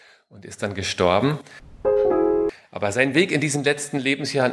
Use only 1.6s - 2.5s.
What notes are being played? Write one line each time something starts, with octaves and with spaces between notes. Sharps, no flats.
G#4 C5
F#4
E4 G#4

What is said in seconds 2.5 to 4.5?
Aber sein Weg in diesen letzten Lebensjahren